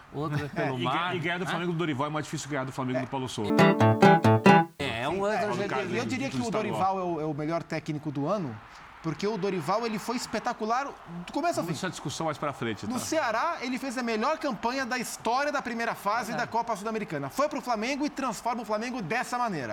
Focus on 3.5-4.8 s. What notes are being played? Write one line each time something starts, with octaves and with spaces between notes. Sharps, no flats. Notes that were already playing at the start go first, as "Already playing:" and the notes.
Already playing: A3 D4
E3 G3
A2
E3 G3
A2
E3 G3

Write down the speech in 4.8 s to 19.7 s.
É, é um outro jeito. Eu diria que o Dorival é o, é o melhor técnico do ano porque o Dorival ele foi espetacular do começo ao fim. Essa discussão mais para frente. Tá? No Ceará, ele fez a melhor campanha da história da primeira fase é. da Copa Sul-Americana. Foi para o Flamengo e transforma o Flamengo dessa maneira.